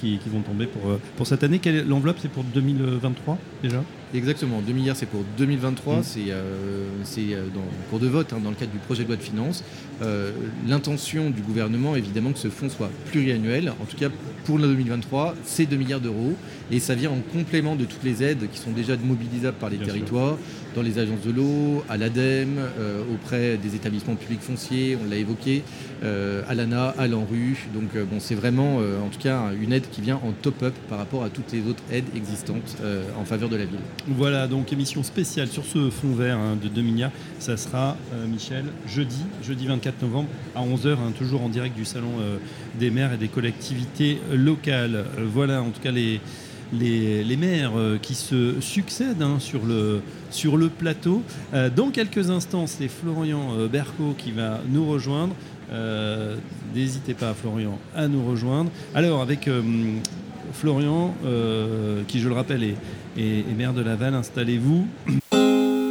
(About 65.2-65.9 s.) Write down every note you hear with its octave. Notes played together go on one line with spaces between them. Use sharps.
G#3 C4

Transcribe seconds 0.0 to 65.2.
qui, vont tomber pour, pour cette année. L'enveloppe, c'est pour 2023 déjà? Exactement, 2 milliards c'est pour 2023, mmh. c'est euh, euh, dans le cours de vote, hein, dans le cadre du projet de loi de finances. Euh, l'intention du gouvernement, évidemment, que ce fonds soit pluriannuel. En tout cas, pour le 2023, c'est 2 milliards d'euros. Et ça vient en complément de toutes les aides qui sont déjà mobilisables par les territoires, dans les agences de l'eau, à l'ADEME, euh, auprès des établissements publics fonciers, on l'a évoqué, euh, à l'ANA, à l'ANRU. Donc bon, c'est vraiment, en tout cas, une aide qui vient en top-up par rapport à toutes les autres aides existantes en faveur de la ville. Voilà, donc émission spéciale sur ce fonds vert hein, de 2 milliards. Ça sera, Michel, jeudi, jeudi 24 novembre à 11h, hein, toujours en direct du Salon euh, des maires et des collectivités locales. Euh, voilà en tout cas les, les, maires euh, qui se succèdent hein, sur, le, sur le plateau. dans quelques instants, c'est Florian Berco qui va nous rejoindre. N'hésitez pas, Florian, à nous rejoindre. Alors, avec Florian, qui je le rappelle est, maire de Laval, installez-vous.